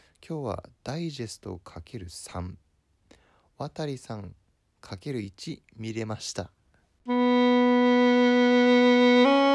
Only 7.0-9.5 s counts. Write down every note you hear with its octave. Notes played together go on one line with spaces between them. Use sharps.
B3
C#4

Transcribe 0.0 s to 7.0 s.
今日はダイジェスト ×3 渡さん ×1 見れました